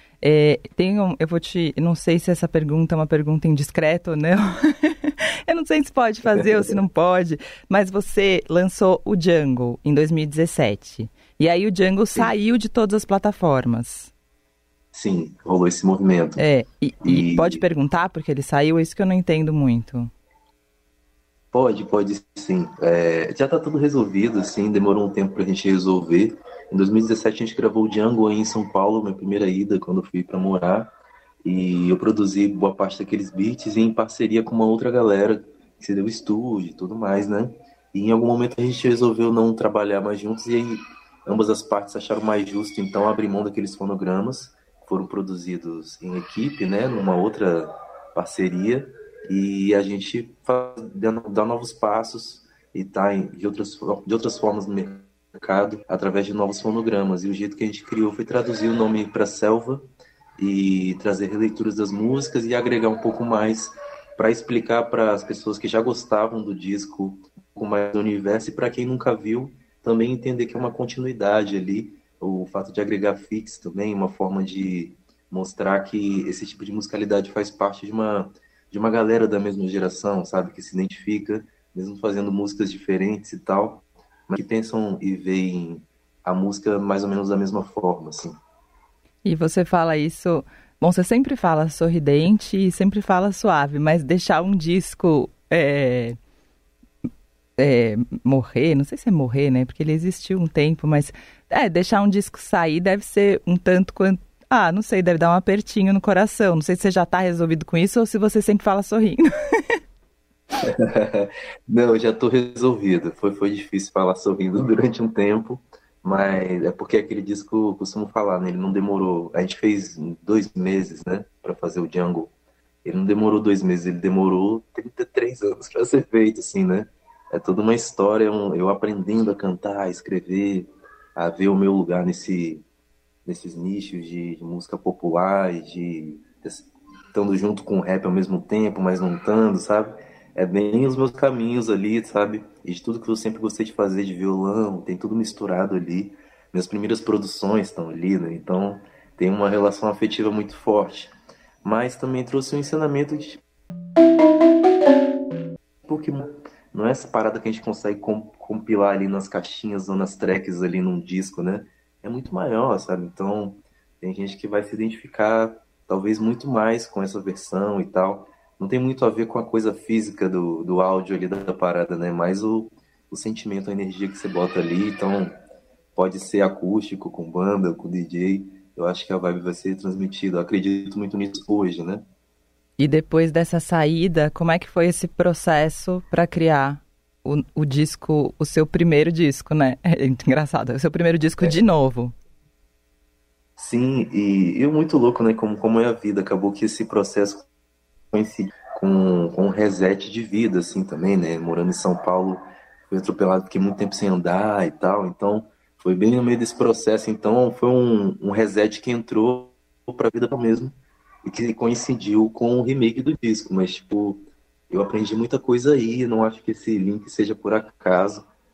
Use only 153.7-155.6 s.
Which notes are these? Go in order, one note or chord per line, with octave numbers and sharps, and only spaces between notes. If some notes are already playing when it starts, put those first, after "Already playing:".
Already playing: F3
C4 E4 E5
D#4 D#5
C4 E4 E5
F#4 F#5
D5
C4 C#4 C#5
E3